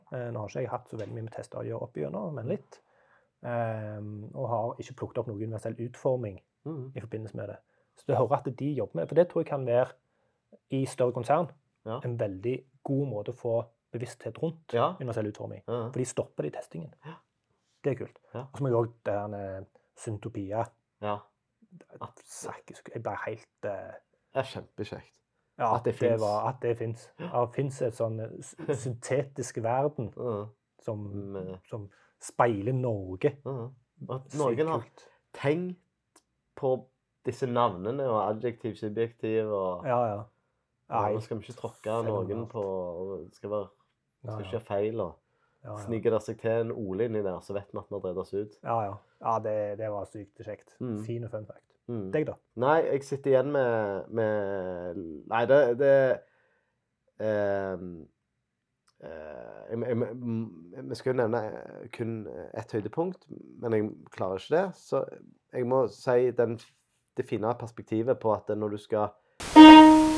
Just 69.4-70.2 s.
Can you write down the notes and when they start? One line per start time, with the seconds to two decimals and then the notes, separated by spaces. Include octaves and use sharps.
69.56 D#4